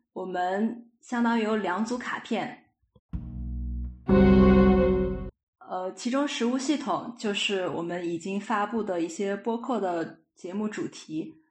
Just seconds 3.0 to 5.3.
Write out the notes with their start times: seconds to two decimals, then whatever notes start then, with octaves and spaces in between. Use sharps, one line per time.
3.13 B1 A#3
4.09 F#1 C2 D3 F#3 G3 F#4 C5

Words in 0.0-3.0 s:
我们相当于有两组卡片，